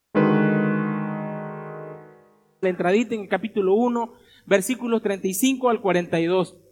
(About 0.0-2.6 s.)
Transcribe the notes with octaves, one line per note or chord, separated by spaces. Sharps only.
D3 D#3 G#3 F#4 B4